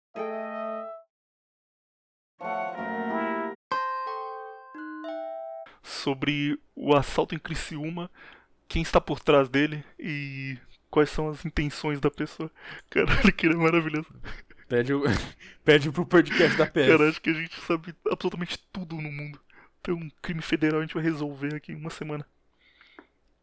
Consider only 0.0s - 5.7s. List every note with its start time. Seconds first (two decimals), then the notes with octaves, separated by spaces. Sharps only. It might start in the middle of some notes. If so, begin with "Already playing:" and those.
0.16 A3 G#4 A4 D#5 E5 G5
2.41 F3 A3 C#5 F#5
2.78 F#2 A#2 A3 A#4 B5
3.10 E4 G4
3.72 C5 A5 A#6
4.06 A4 G5 C#6
4.75 D#4 F#6
5.04 E5 G5